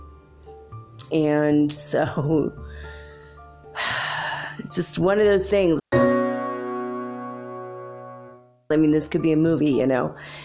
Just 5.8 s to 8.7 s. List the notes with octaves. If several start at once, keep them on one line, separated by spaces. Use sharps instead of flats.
B2 C#4 A#6